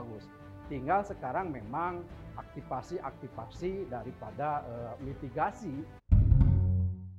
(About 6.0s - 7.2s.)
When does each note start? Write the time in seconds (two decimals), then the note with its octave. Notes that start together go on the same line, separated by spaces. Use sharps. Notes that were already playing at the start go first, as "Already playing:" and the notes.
6.12 G2
6.21 G#2
6.31 C3
6.41 F#2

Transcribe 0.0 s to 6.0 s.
bagus. Tinggal sekarang memang aktivasi-aktivasi daripada uh, mitigasi